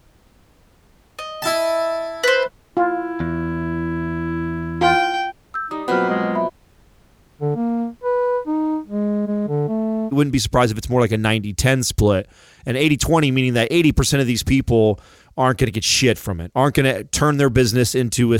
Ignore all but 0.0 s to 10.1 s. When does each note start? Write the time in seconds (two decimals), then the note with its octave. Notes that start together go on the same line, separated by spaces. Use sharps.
1.19 D#5
1.42 E4 A5
2.24 B4 C5
2.77 E4 F4
3.20 E2
4.81 F4 G5
5.54 E6 G6
5.71 G3 D#4 D#6
5.88 B2 F3 F#3 A#3 C4 B4 F#5 F6
6.10 G#3
6.35 E5 B5
7.41 D3
7.56 A#3
8.03 B4
8.47 D#4
8.87 G#3
9.27 G#3
9.48 D3
9.68 A3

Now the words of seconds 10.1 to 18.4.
wouldn't be surprised if it's more like a 90-10 split. And 80-20 meaning that 80% of these people aren't going to get shit from it aren't going to turn their business into a